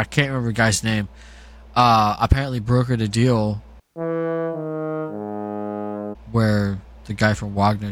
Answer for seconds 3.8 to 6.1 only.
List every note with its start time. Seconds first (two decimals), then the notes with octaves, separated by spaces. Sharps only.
3.97 E3
4.54 D#3
5.10 G#2